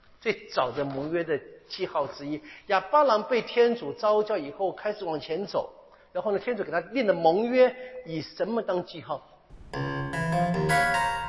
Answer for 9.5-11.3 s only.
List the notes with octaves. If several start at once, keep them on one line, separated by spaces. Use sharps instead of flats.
C#2
E3
F3
D#2
C#5 F5 F#5 B5 C#6
C5 A#5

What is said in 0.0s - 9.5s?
最早的盟约的记号之一。亚巴郎被天主召叫以后，开始往前走，然后呢，天主给他立了盟约，以什么当记号？